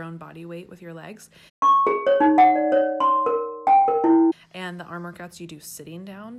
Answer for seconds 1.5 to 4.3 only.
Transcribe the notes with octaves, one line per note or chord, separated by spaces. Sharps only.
C#6
G#4
C#5
D#4
F#5
D5
C#5
C6
A#4
G5
A#4
E4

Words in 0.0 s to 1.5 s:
own body weight with your legs.